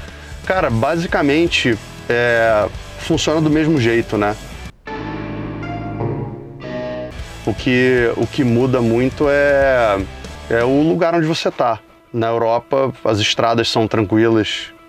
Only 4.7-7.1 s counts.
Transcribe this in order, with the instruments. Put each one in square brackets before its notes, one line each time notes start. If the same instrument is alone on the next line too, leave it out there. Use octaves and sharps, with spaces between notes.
[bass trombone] G#1 [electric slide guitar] A2 G#3 D4 [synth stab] A4
[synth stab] F5
A#2 C#3
[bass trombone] B1 [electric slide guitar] G4 B4 D#5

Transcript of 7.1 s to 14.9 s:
O que, o que muda muito é, é o lugar onde você tá. Na Europa, as estradas são tranquilas,